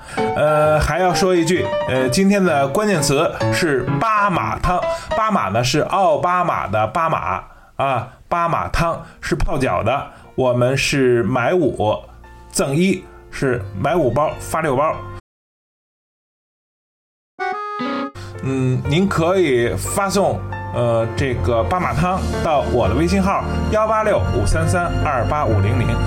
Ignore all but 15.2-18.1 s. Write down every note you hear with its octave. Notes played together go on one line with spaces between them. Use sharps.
F#4 G4 F#5
G#4
B3 C#4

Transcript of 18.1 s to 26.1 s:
嗯，您可以发送。呃，这个巴马汤到我的微信号幺八六五三三二八五零零，